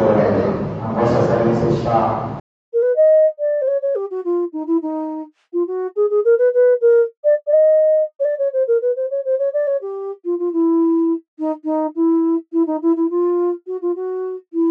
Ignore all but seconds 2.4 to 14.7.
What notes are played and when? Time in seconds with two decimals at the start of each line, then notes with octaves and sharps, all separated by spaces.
2.73 A#4
2.82 B4
2.96 D#5
3.39 D5
3.61 C5
3.67 C#5
3.82 C#5
3.95 G4
4.11 F#4
4.24 F4
4.53 D#4
4.67 E4
4.82 D#4
5.53 F4
5.67 F#4
5.96 G#4
6.10 G#4
6.25 A#4
6.38 B4
6.54 B4
6.81 A#4
7.24 D5
7.47 D5
7.53 D#5
8.20 C#5
8.25 D5
8.38 C#5
8.53 C5
8.67 A#4
8.81 B4
8.96 C5
9.11 C#5
9.25 C5
9.39 C#5
9.54 D5
9.67 C#5
9.81 G4
10.24 F4
10.39 F4
10.53 E4
11.39 D#4
11.64 D#4
11.95 E4
12.52 E4
12.67 D#4
12.82 E4
12.96 E4
13.10 F4
13.67 F#4
13.82 F4
13.95 F#4
14.53 E4